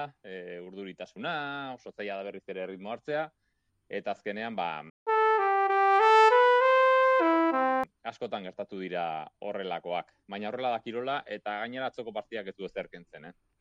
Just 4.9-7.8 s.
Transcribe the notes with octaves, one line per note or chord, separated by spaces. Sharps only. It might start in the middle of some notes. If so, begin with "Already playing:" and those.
A4
G4
G4
A4
B4
C5
E4
C4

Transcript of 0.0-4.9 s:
e, urduritasuna, oso zaila da berriz ere ritmo hartzea, eta azkenean ba,